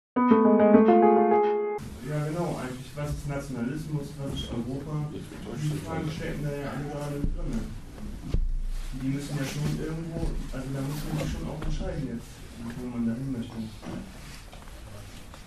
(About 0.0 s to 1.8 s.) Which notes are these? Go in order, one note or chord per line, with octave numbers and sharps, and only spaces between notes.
B3
A3
G#3
G#3
A3
F4
G#4
F4
G#4